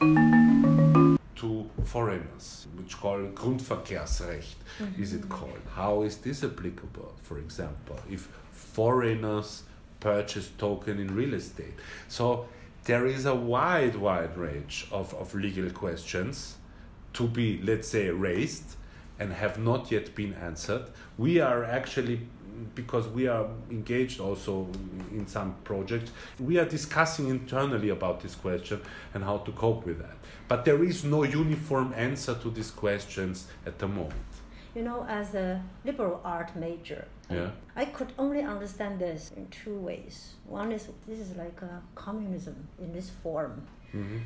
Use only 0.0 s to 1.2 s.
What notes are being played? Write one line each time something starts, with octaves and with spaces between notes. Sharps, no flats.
D#3 D#4
A#3
A#3
C#4
D#3
D#3
C#4 F4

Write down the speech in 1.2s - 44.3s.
to foreigners, which call Grundverkehrsrecht, is it called? How is this applicable, for example, if foreigners purchase token in real estate? So there is a wide, wide range of, of legal questions to be, let's say, raised and have not yet been answered. We are actually, because we are engaged also in some projects, we are discussing internally about this question and how to cope with that. But there is no uniform answer to these questions at the moment. you know, as a liberal art major, Yeah. I could only understand this in two ways. One is this is like a communism in this form, Mhm.